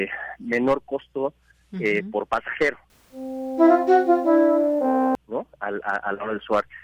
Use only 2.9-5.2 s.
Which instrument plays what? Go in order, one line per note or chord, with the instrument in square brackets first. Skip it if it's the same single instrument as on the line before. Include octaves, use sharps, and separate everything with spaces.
[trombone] C4
[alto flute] E4
F4
F#4
F4
[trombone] D4 [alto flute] E4
[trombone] C4